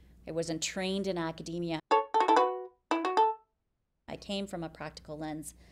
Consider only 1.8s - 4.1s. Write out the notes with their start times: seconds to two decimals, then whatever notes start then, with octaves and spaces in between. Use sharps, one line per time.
1.91 A4 C#5
2.14 A4
2.20 F#4
2.28 E4 A4
2.36 F#4 B4
2.91 E4
3.05 F#4
3.17 A4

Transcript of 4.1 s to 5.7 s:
I came from a practical lens